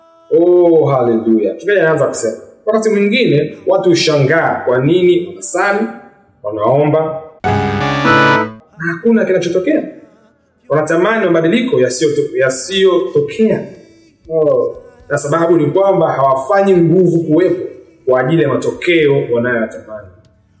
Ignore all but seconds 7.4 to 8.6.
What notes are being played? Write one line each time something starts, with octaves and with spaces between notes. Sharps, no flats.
C#2 G2 G#4 F#5
C#3 D4
A2 D#4 E4 A4 B4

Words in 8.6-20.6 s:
na hakuna kinachotokea wanatamani mabadiliko yasiyotokea. Oh. na sababu ni kwamba hawafanyi nguvu kuwepo kwa ajili ya matokeo wanayoyatamani.